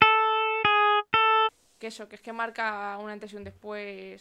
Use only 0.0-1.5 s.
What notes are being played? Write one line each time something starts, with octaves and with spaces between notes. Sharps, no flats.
A4
G#4
A4